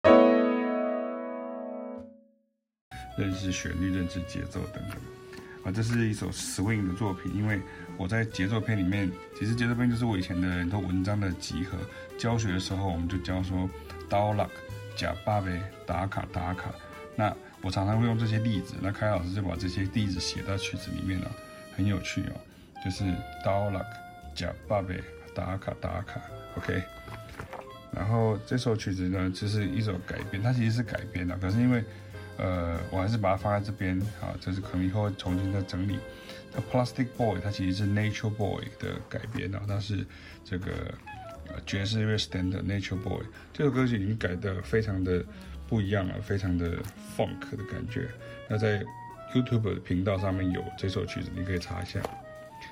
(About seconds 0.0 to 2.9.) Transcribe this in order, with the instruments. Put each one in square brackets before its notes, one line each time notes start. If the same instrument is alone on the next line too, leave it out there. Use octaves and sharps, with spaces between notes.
[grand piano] A3 B3 E4 C#5 D#5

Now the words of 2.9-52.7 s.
认识旋律、认识节奏等等。啊，这是一首 swing 的作品，因为 我在节奏篇里面，其实节奏篇就是我以前的很多文章的集合。教学的时候，我们就教说倒落、假八呗、打卡打卡。那我常常会用这些例子，那凯老师就把这些例子写到曲子里面了，很有趣哦。就是倒落、假八呗、打卡打卡，OK。然后这首曲子呢，就是一首改编，它其实是改编的，可是因为。呃，我还是把它放在这边啊，这是可能以后会重新再整理。那 Plastic Boy 它其实是 Nature Boy 的改编啊，它是 这个 呃爵士乐 standard Nature Boy 这首歌曲已经改的非常的不一样了，非常的 funk 的感觉。那在 YouTube 的频道上面有这首曲子，你可以查一下。